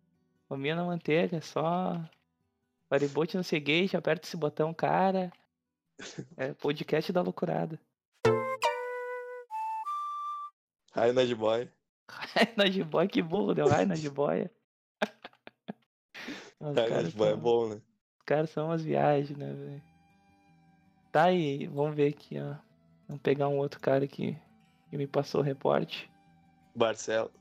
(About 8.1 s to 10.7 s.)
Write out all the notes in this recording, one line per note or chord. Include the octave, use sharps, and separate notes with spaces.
A#2 A4 C5
B4 D5 A#5 D7
A5
D6